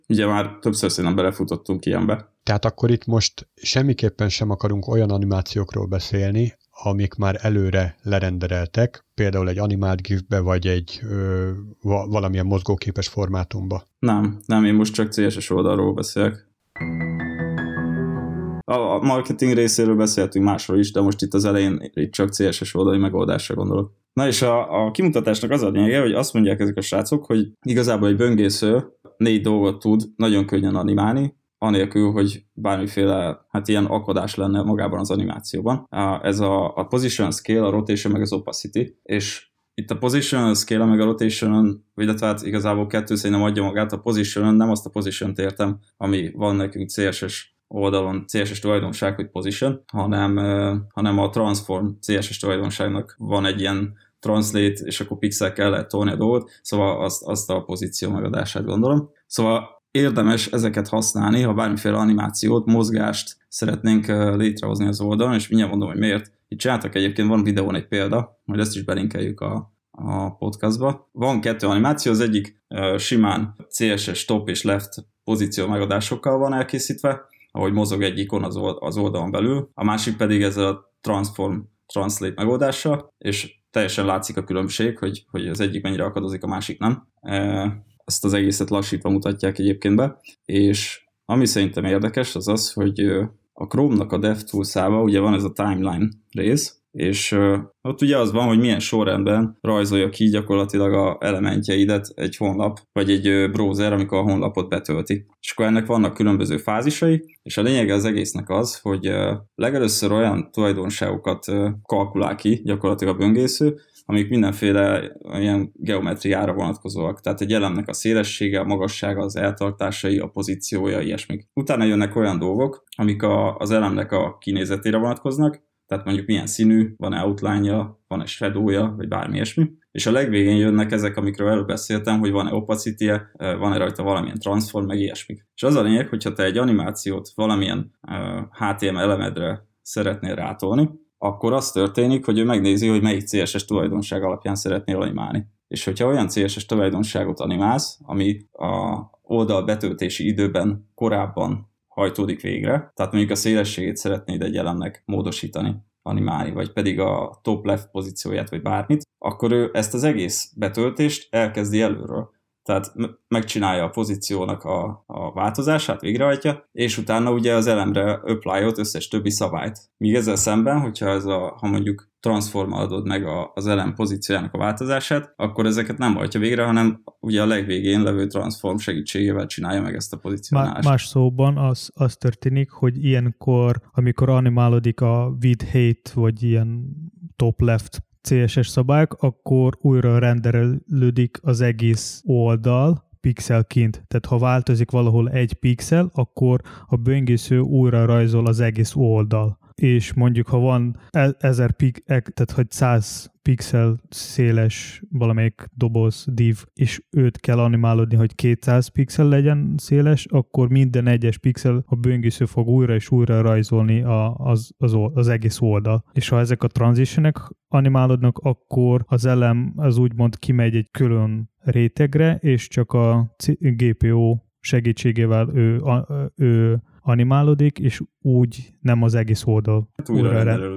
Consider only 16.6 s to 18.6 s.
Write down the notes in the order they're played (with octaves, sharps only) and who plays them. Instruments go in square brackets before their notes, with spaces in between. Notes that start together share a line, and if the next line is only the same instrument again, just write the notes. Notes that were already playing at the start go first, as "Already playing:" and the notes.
[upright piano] B6
E2 C7
E3 B6
E2 A6
E3 A6
E2 G#6
E2
C3
E2
F#3